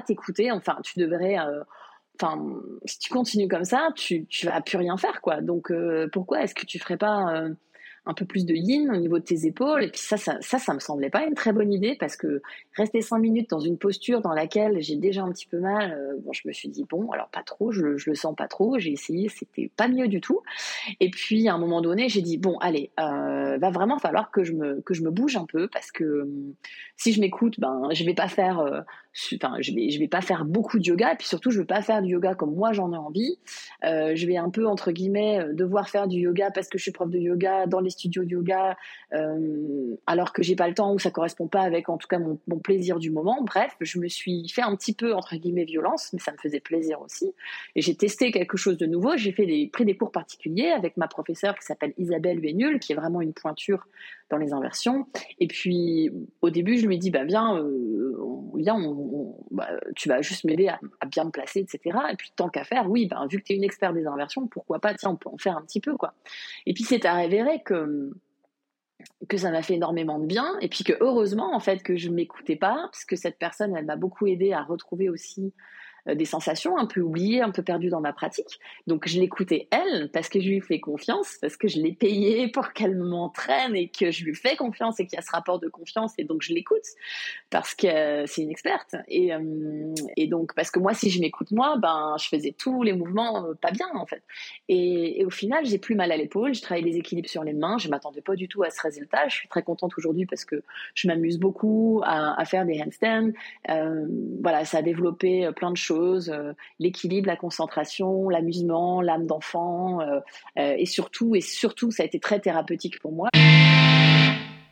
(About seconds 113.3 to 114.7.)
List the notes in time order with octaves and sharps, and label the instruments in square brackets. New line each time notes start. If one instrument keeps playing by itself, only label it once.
[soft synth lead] D#3 [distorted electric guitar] A3 C4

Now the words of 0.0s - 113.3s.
t'écouter, enfin tu devrais euh, Enfin, si tu continues comme ça, tu, tu vas plus rien faire, quoi. Donc, pourquoi est-ce que tu ferais pas un peu plus de yin au niveau de tes épaules. Et puis ça, ça, ça, ça me semblait pas une très bonne idée parce que rester cinq minutes dans une posture dans laquelle j'ai déjà un petit peu mal, euh, bon, je me suis dit bon, alors pas trop, je, je le sens pas trop. J'ai essayé, c'était pas mieux du tout. Et puis à un moment donné, j'ai dit bon, allez, euh, va vraiment falloir que je me bouge un peu parce que si je m'écoute, ben je vais pas faire euh, enfin je vais je vais pas faire beaucoup de yoga et puis surtout je veux pas faire du yoga comme moi j'en ai envie. Euh, je vais un peu entre guillemets euh, devoir faire du yoga parce que je suis prof de yoga dans les studios de yoga euh, alors que j'ai pas le temps ou ça correspond pas avec en tout cas mon, mon, plaisir du moment. Bref je me suis fait un petit peu entre guillemets violence mais ça me faisait plaisir aussi. Et j'ai testé quelque chose de nouveau. J'ai fait des pris des cours particuliers avec ma professeure qui s'appelle Isabelle Vénul qui est vraiment une pointure dans les inversions. Et puis au début je lui ai dit bah viens euh, on, bah, tu vas juste m'aider à, bien me placer, etc. Et puis tant qu'à faire, oui, ben, vu que tu es une experte des inversions, pourquoi pas, tiens, on peut en faire un petit peu, quoi. Et puis c'est à révéler que que ça m'a fait énormément de bien et puis que heureusement en fait que je m'écoutais pas parce que cette personne elle m'a beaucoup aidé à retrouver aussi des sensations un peu oubliées, un peu perdues dans ma pratique. Donc je l'écoutais elle parce que je lui fais confiance, parce que je l'ai payée pour qu'elle m'entraîne et que je lui fais confiance et qu'il y a ce rapport de confiance et donc je l'écoute parce que euh, c'est une experte. Et, euh, et donc parce que moi si je m'écoute moi ben je faisais tous les mouvements pas bien en fait. Et, au final j'ai plus mal à l'épaule, je travaille les équilibres sur les mains, je m'attendais pas du tout à ce résultat, je suis très contente aujourd'hui parce que je m'amuse beaucoup à, à, faire des handstands, euh, voilà ça a développé plein de choses euh, l'équilibre, la concentration, l'amusement, l'âme d'enfant, euh, euh, et surtout, et surtout, ça a été très thérapeutique pour moi